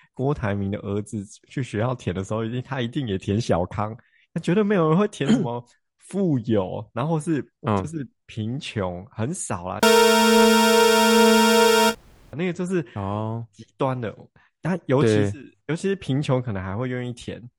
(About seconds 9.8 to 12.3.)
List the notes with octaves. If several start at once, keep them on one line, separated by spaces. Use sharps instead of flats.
A3 A#4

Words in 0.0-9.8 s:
郭台铭的儿子去学校填的时候，一定他一定也填小康，他绝对没有人会填什么。富有，然后是就是贫穷，嗯、很少啦。